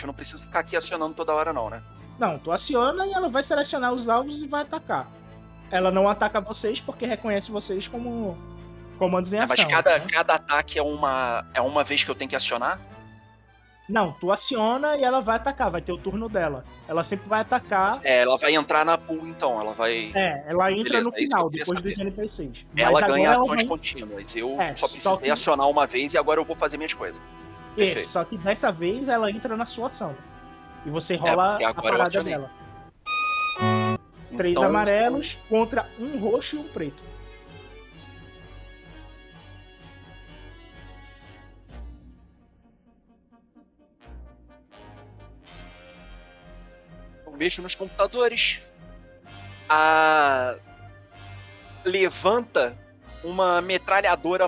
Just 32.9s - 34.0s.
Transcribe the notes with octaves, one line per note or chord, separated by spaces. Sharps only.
D#6
A2 F#4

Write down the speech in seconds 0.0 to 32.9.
Eu não preciso ficar aqui acionando toda hora, não, né? Não, tu aciona e ela vai selecionar os alvos e vai atacar. Ela não ataca vocês porque reconhece vocês como comandos em É, ação. mas cada, né? cada ataque é uma, é uma vez que eu tenho que acionar? Não, tu aciona e ela vai atacar, vai ter o turno dela. Ela sempre vai atacar. É, ela vai entrar na pool, então. Ela vai. É, ela entra Beleza, no é final, eu depois queria dos NPCs. Mas ela ganha ela ações vai- contínuas. Eu É, só só precisei que- acionar uma vez e agora eu vou fazer minhas coisas. Isso, só que dessa vez ela entra na sua ação. E você É, rola porque a parada dela.